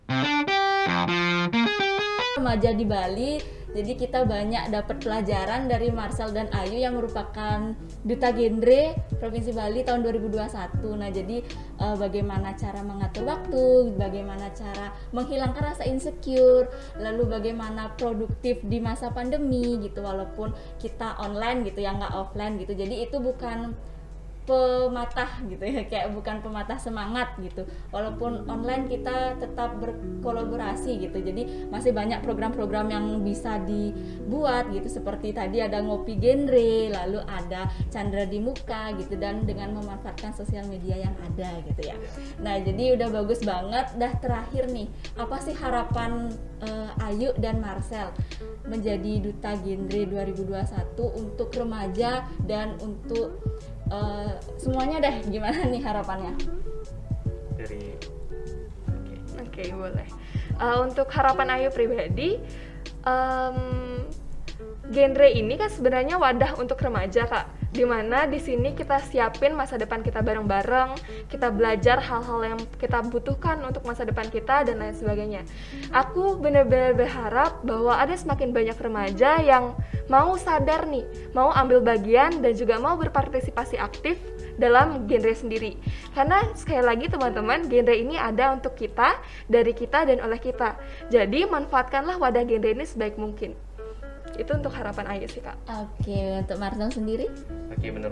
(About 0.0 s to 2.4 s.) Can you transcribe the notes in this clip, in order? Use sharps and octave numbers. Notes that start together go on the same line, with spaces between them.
C3
D4
G4
F2
F3
A#3
G#4
G4
G#4
B4